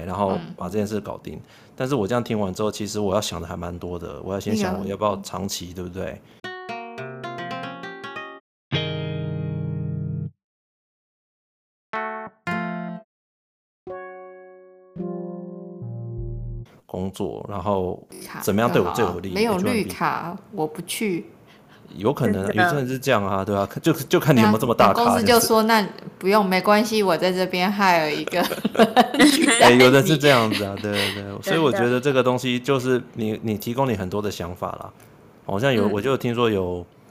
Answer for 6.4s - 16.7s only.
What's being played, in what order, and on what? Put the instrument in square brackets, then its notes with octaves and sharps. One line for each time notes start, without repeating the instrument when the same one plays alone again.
[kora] F#4
A#3
C3
F4
F3
C4
C#4
G4
C#4
D#5
[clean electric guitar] C2 G2 D#3 G#4 A#4 D#5
[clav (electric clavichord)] A3 F#4
[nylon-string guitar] F3 A3 [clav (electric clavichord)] F4
[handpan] F#4 C#5
F3 G3 F4
[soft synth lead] A#2
[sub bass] E1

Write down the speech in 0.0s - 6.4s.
然后把这件事搞定。嗯、但是我这样听完之后，其实我要想的还蛮多的。我要先想我要不要长期，对不对？